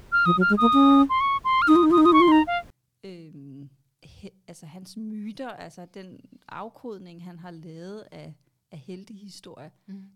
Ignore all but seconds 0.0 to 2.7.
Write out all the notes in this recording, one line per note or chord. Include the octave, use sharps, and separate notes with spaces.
F6
F3 D#6
F#3
F6
G#3
A#3 D#6
C#4
C6
C#6
C6
F6
D#4 D#6
F4
D#4
F4 D#6
D#4
F4 D#6
D#4 C#6
F4 C6
D#4 A#5
F5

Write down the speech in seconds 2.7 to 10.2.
øhm, he, altså hans myter, altså den afkodning, han har lavet af, af heltehistorier, Mm.